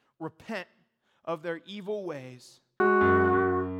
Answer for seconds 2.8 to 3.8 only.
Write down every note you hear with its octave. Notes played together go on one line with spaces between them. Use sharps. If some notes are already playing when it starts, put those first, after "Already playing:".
Already playing: G#3 F#4
F#2
F#2